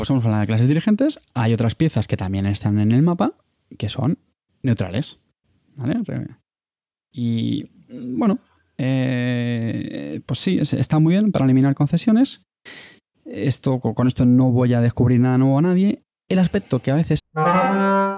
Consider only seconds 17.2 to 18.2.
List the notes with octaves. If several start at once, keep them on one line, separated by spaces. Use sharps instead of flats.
D#3
F3
F#3
C4
G3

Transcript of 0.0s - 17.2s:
pues vamos a hablar de clases dirigentes. Hay otras piezas que también están en el mapa, que son neutrales. ¿Vale? Y bueno, eh, pues sí, está muy bien para eliminar concesiones. Esto, con esto no voy a descubrir nada nuevo a nadie. El aspecto que a veces